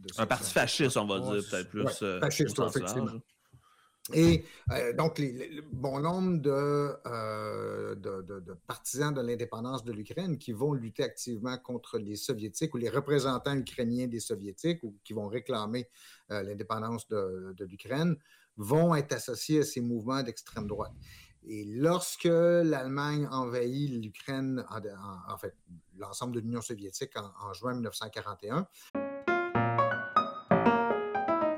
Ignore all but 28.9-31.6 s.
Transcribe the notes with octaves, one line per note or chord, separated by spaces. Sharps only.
C#4
F4
A#2
C#5
F#6
D#6
A1
A#3
G#4
G5
E4
D#4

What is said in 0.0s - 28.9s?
Un parti fasciste, on va dire, peut-être plus. Euh, fasciste, effectivement. Et euh, donc, le bon nombre euh, de, partisans de l'indépendance de l'Ukraine qui vont lutter activement contre les Soviétiques ou les représentants ukrainiens des Soviétiques ou qui vont réclamer euh, l'indépendance de, l'Ukraine vont être associés à ces mouvements d'extrême droite. Et lorsque l'Allemagne envahit l'Ukraine, en, fait, l'ensemble de l'Union soviétique en juin 1941,